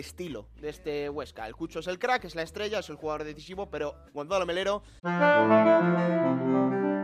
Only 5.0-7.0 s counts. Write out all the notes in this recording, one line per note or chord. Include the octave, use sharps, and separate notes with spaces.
F3
D4
A2
A3
E4
F3
F3
E4
C3
C3
G3
G3
D4